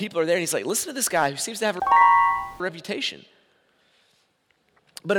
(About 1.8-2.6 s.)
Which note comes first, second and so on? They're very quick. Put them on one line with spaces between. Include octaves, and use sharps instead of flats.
G5 C#6 A#5 B6 B5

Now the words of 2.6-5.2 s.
reputation. But